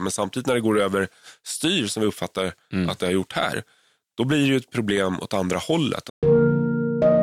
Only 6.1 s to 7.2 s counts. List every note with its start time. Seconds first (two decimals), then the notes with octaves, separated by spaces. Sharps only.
6.23 D3 F3 A#3 A#4
7.02 D3 F3 A#3 D#5